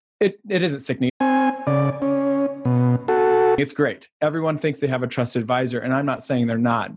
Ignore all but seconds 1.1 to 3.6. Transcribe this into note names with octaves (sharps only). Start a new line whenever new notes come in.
C4 G#5
C#3 D5
C#4
B2
F#4 A4